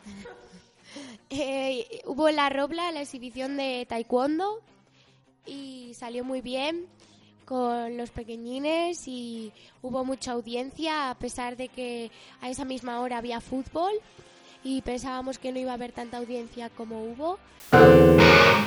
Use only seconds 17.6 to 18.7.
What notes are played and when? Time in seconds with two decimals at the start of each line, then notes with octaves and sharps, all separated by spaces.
17.73 E2 D3 C4 F#6
18.18 G#2 A#4 C#5